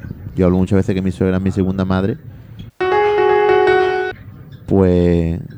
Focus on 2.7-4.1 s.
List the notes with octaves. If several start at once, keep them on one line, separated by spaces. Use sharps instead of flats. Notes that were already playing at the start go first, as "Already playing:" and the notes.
F#4
G#4
F#4
G#4
F#4
F#4